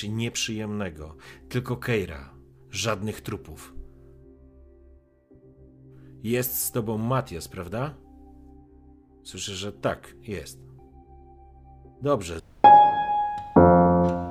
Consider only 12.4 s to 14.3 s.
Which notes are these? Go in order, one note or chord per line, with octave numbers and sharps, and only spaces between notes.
G#5
F2